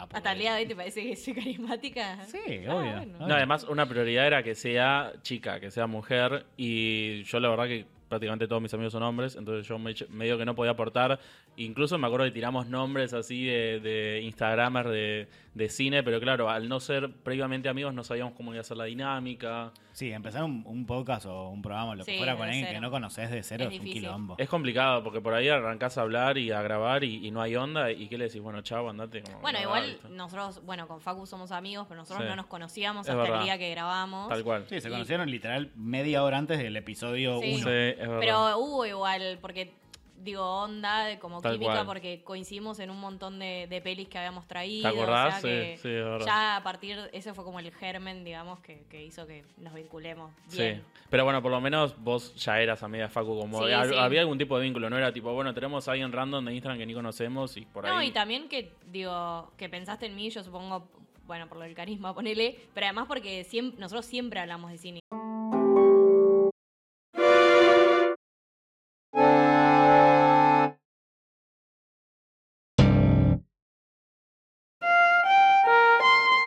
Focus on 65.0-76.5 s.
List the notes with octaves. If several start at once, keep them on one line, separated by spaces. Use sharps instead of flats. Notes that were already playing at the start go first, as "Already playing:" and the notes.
A3
C3 E3 C4
G3 C#6
F4 F#4 B4 D5 F5
D3 C4 D4 A4 G#5
F1 C2 G2 G3
F5
G5
A#4
C6